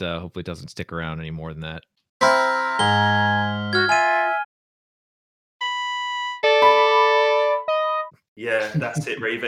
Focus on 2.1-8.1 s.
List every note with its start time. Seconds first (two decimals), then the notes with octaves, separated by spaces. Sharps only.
2.21 C4 E4 A#5 F6 B6
2.79 G#2 G#5 G7
3.73 F#4 F6 G#6
3.89 F4 E5 G#5 D#7
5.61 B5
6.44 A4 D5
6.62 B5
7.68 D#5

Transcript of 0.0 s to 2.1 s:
Uh, hopefully, it doesn't stick around any more than that.